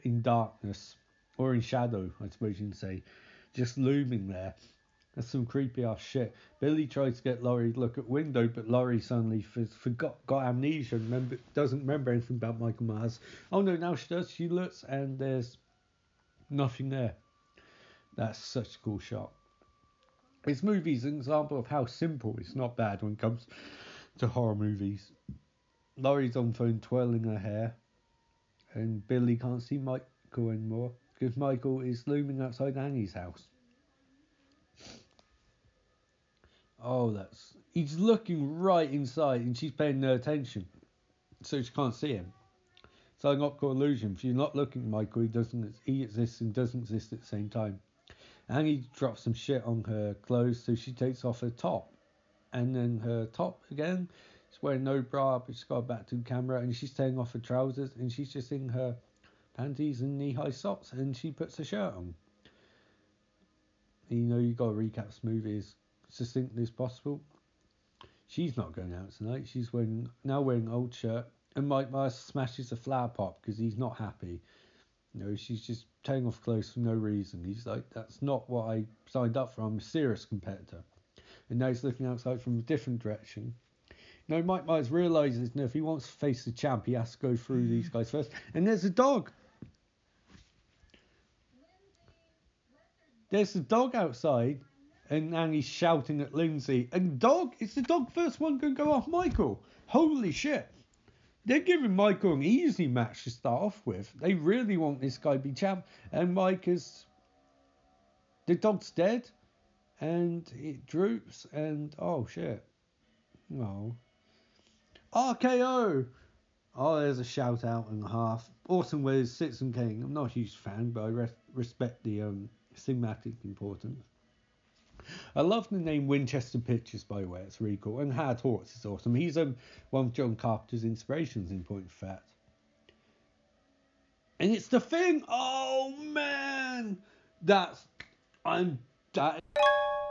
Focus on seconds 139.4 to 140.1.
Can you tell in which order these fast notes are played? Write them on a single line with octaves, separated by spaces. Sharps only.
D5 G#5 C#6 G#6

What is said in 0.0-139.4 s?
in darkness, or in shadow, I suppose you can say, just looming there. That's some creepy ass shit. Billy tries to get Laurie to look at window, but Laurie suddenly forgot, got amnesia, remember, doesn't remember anything about Michael Myers. Oh no, now she does. She looks and there's nothing there. That's such a cool shot. This movie's an example of how simple it's not bad when it comes to horror movies. Laurie's on phone twirling her hair and Billy can't see Michael anymore because Michael is looming outside Annie's house. Oh, that's he's looking right inside, and she's paying no attention, so she can't see him. So an optical illusion. If you're not looking at Michael, he doesn't he exists and doesn't exist at the same time. Annie drops some shit on her clothes, so she takes off her top, and then her top again She's wearing no bra, but she's got a back to the camera, and she's taking off her trousers, and she's just in her panties and knee-high socks, and she puts a shirt on. You know, you've got to recap this movie as succinctly as possible. She's not going out tonight. She's wearing now wearing old shirt, and Mike Myers smashes a flower pot because he's not happy. You know, she's just taking off clothes for no reason. He's like, that's not what I signed up for. I'm a serious competitor. And now he's looking outside from a different direction no, Mike Myers realizes that if he wants to face the champ, he has to go through mm. these guys first. And there's a dog. There's a dog outside, and Annie's shouting at Lindsay. And dog, it's the dog first one going to go off Michael. Holy shit. they're giving Michael an easy match to start off with. They really want this guy to be champ. And Mike is. The dog's dead. And it droops. And. Oh, shit. Oh. RKO! Oh, there's a shout out and a half. Orson Welles, Citizen Kane. I'm not a huge fan, but I res- respect the um, thematic importance. I love the name Winchester Pictures, by the way. It's really cool. And Howard Hawks is awesome. He's um, one of John Carpenter's inspirations, in point of fact. And it's the thing. Oh man, that's I'm. That